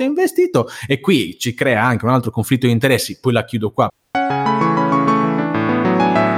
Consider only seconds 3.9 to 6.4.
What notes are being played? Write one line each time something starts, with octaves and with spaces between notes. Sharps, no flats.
C#4 F#5
C#3 G#5
A3 B5
E3 C#6
C#4 B5
C#3 C#6
A3 C#6
E3
D4
A2
B3
F#3
D4 G#5
A2 E5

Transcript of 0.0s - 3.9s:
investito e qui ci crea anche un altro conflitto di interessi, poi la chiudo qua